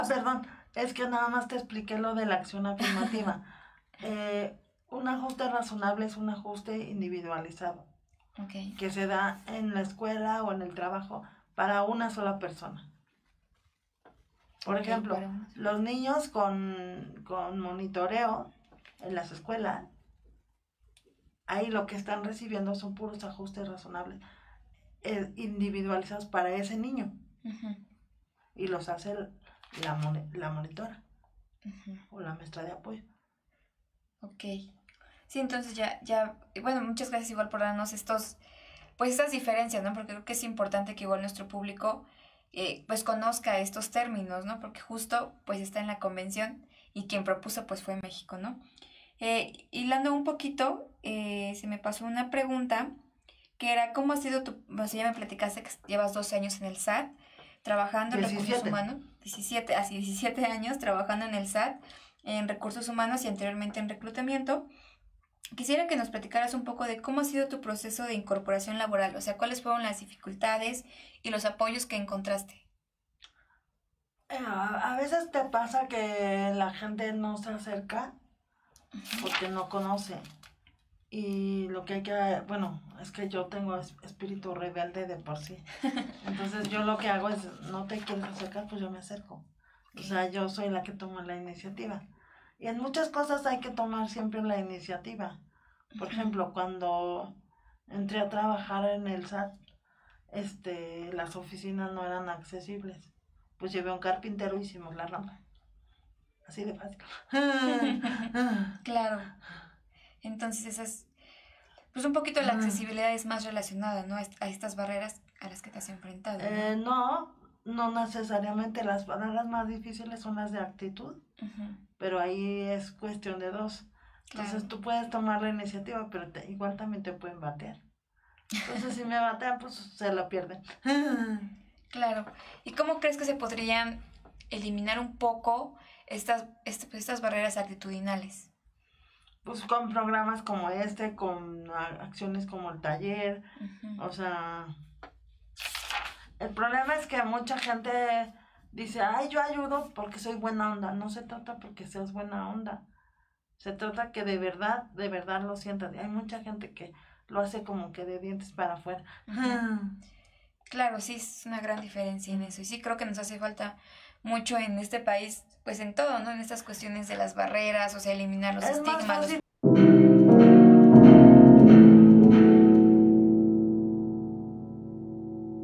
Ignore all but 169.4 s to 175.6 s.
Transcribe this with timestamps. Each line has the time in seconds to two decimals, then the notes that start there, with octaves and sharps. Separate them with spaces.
169.63 C3 D#3 G3 C4 E4
170.28 D#3 F#3 A#3
170.91 C#2 C3 F3 A#3 D#4
171.55 A2 E3 A3
172.19 A2 F#3 B3 E4 A4